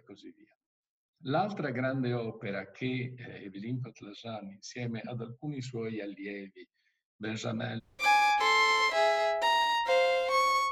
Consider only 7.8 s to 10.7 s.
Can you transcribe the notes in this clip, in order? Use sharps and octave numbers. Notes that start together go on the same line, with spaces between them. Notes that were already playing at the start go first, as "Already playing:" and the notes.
G#5 D6
A4 C6
G#4 E5
A#5
C5 F5
C#6